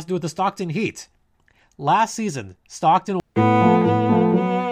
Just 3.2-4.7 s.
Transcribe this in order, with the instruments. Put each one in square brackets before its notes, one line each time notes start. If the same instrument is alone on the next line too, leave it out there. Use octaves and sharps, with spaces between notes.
[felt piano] A2 [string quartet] B3
[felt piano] F3 A3
[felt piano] A2 [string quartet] B3
[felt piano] F3 A3
[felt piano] F#3 [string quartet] B3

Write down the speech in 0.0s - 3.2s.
to do with the Stockton Heat. Last season, Stockton